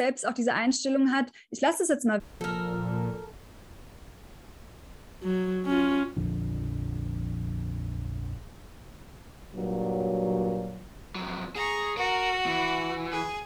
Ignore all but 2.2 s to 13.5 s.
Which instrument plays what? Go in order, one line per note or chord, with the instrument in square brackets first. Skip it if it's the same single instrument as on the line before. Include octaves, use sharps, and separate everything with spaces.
[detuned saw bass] A#2 [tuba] F3 [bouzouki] A4 A#4
[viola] F#3
C#4 F4
[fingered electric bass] A#1 F2 D3 F3
[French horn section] G2 A#2 F#3
[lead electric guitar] F2 F#3
[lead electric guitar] G#4 [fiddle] A#5 C#6
[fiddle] F#4 [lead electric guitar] A#4
[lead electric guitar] E3
[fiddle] G#4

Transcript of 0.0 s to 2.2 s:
selbst auch diese Einstellung hat, ich lasse das jetzt mal